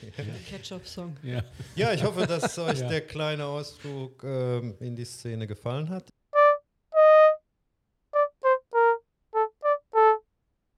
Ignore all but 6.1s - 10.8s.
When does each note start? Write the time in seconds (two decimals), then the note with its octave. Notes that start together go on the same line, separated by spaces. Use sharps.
6.35 D5
6.95 D#5
8.14 D5
8.44 C5
8.74 A#4
9.34 A4
9.64 D5
9.95 A4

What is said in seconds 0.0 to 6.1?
Ketchup-Song. ja. ja, ich hoffe, dass euch Ja. der kleine Ausflug ähm, in die Szene gefallen hat.